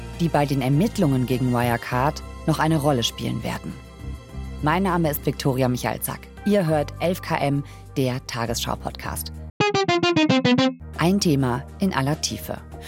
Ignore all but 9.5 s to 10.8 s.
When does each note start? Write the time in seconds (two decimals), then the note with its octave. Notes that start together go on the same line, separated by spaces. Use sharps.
9.61 G#4
9.75 G4
9.89 F4
10.03 F4
10.17 D#4
10.30 C4
10.45 B3
10.58 C4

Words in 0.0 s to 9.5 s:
die bei den Ermittlungen gegen Wirecard noch eine Rolle spielen werden. Mein Name ist Viktoria Michalzack. Ihr hört 11KM, der Tagesschau-Podcast.